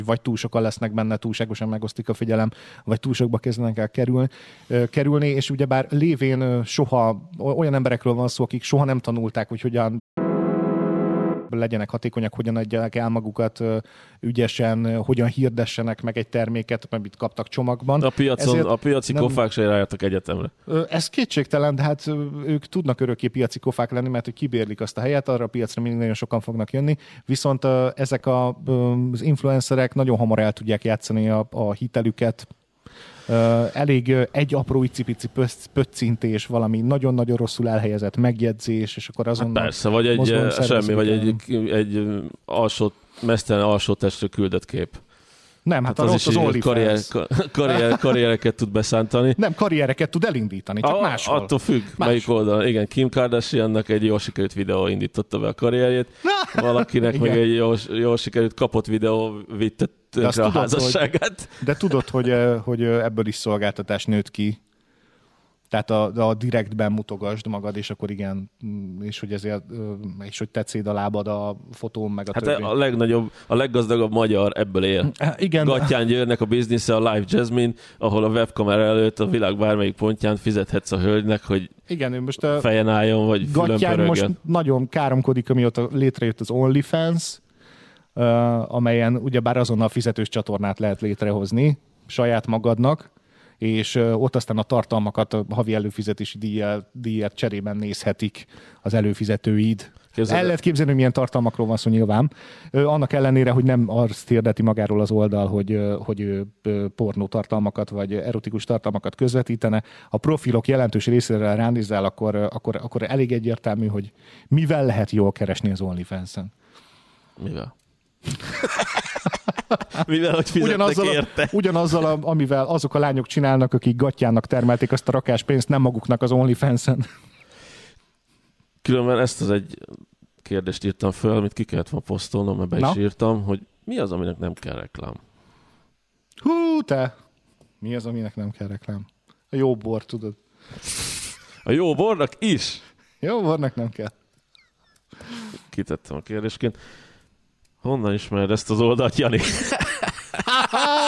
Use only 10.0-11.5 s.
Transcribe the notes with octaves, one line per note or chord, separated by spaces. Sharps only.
E3 F#3 G#3 B3 C4 E4